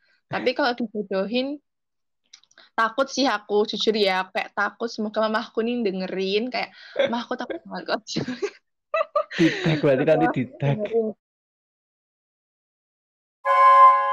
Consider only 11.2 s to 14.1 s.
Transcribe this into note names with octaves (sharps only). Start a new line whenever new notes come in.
C#5 F#5 G#5 C6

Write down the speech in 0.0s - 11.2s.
Tapi kalau dijodohin takut sih aku jujur ya kayak takut semoga mamahku nih dengerin kayak mamahku takut banget kok ditek berarti kan ditek